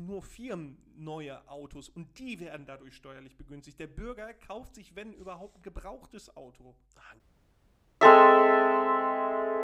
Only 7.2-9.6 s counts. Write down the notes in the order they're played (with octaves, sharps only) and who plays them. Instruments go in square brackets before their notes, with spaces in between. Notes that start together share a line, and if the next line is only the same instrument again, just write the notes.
[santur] G#3 C4 A4 E5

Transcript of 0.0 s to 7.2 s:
nur Firmen neue Autos und die werden dadurch steuerlich begünstigt. Der Bürger kauft sich, wenn überhaupt, ein gebrauchtes Auto. Ah, Ein